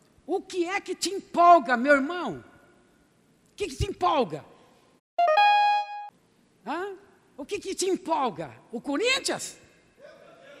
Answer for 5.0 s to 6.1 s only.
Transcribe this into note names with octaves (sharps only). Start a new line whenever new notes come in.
F5
D#5
G#5